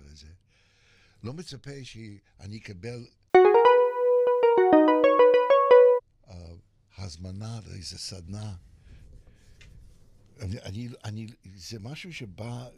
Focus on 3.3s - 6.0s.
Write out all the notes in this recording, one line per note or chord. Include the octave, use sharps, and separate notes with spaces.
F#4
G#4
A#4
B4
B4
A#4
F#4
D#4
B4
C#5
B4
B4
C#5
B4